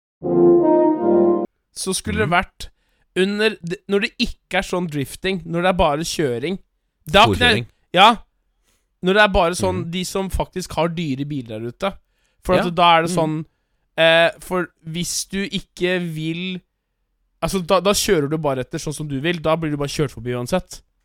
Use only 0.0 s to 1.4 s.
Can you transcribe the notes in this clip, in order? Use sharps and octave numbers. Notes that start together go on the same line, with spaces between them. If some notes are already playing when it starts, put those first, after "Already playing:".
D#2 D3 F3 C4 F4
D#4
G#2 G3 A#3 F4